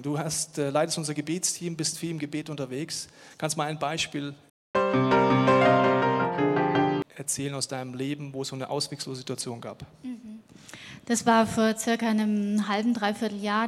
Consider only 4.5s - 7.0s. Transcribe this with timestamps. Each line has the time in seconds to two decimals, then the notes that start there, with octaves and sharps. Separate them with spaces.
4.75 G3 C5
4.93 C3
5.11 G3 A#4
5.30 C3
5.47 G3 C5
5.61 F5
5.65 C3 D#5
5.84 G3 C5
6.02 C3 A#4
6.20 F3 A#4
6.38 D3 G#4
6.56 F3 G4
6.75 D3 G4